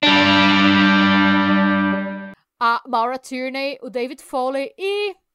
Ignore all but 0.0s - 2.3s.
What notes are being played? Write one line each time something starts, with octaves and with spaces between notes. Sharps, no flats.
G3 D4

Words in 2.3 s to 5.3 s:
a Maura Tierney, o David Foley e